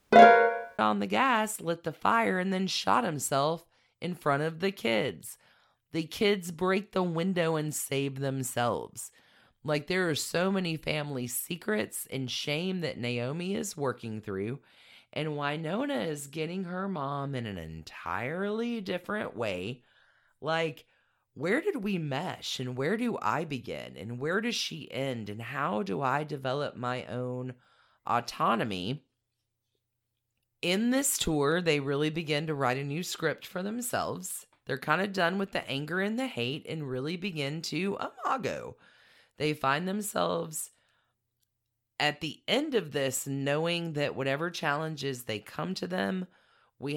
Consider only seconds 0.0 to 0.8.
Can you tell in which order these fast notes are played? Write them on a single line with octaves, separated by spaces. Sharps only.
B4 F5 C#5 A#4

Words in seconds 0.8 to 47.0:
on the gas, lit the fire, and then shot himself in front of the kids. The kids break the window and save themselves. Like there are so many family secrets and shame that Naomi is working through, and Wynonna is getting her mom in an entirely different way. Like, where did we mesh and where do I begin and where does she end and how do I develop my own autonomy? In this tour, they really begin to write a new script for themselves. They're kind of done with the anger and the hate and really begin to imago. They find themselves at the end of this knowing that whatever challenges they come to them, we